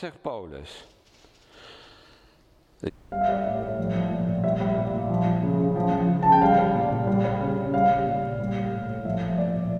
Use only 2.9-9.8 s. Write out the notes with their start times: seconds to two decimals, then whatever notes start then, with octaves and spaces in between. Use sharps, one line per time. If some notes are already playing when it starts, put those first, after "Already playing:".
3.12 G3 F5
3.21 E5
3.28 G3 D5
3.40 A2 E5
3.61 A2
3.78 F3
3.94 F3
4.11 A#2
4.27 A#2
4.44 G3 E5
4.60 G3
4.77 A#2
4.93 A#2
5.10 F3
5.26 F3
5.43 C#3
5.59 C#3
5.76 F3
5.92 F3
6.09 C#3
6.23 C#3 A5
6.32 G5
6.42 G3 F5
6.58 G3
6.75 A#2
6.91 A#2
7.07 G3
7.24 G3
7.40 C#3
7.57 C#3
7.73 G3 F5
7.90 G3
8.07 A#2
8.23 A#2
8.39 G3
8.56 G3
8.72 A2
8.89 A2
9.05 F3 E5
9.22 F3
9.38 A#2 D5
9.55 A#2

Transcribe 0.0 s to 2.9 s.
zegt Paulus? Hij